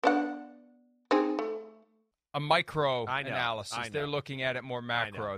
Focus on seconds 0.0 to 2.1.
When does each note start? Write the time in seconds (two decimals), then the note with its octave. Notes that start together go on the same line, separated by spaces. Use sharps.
0.03 B3 D4 F#5
1.11 C4 D#4 G#4
1.39 A3